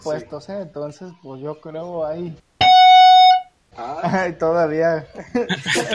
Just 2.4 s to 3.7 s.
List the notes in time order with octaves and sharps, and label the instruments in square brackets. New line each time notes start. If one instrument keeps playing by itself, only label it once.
[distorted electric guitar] F#5